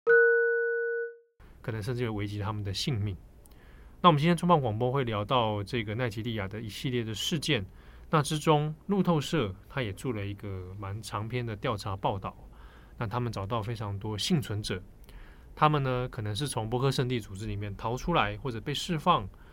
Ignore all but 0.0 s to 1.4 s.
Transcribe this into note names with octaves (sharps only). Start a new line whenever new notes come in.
A#4 F#6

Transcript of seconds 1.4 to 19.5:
可能甚至会危及他们的性命。那我们今天重磅广播会聊到这个奈及利亚的一系列的事件。那之中，路透社他也做了一个蛮长篇的调查报道。那他们找到非常多幸存者，他们呢可能是从博克圣地组织里面逃出来，或者被释放。